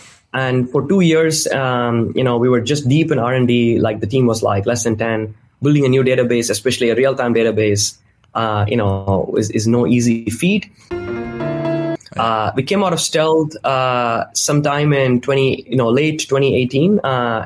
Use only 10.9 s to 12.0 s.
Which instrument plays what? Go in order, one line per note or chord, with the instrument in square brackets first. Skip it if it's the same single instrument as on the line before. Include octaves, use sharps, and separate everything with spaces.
[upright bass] G2 [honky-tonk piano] F4
[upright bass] A#2
[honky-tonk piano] A#3
[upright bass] C3
[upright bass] D3 [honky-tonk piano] E4
[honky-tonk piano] E4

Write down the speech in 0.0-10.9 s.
And for two years, um, you know, we were just deep in R and D. Like the team was like less than 10. Building a new database, especially a real-time database, uh, you know, is, is no easy feat.